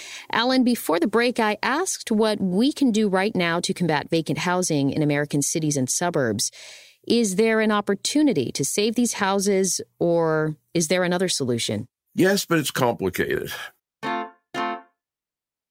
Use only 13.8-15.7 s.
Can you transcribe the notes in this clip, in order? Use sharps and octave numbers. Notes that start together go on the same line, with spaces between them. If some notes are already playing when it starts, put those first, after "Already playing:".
A3 C4 F4
A3 C4 F4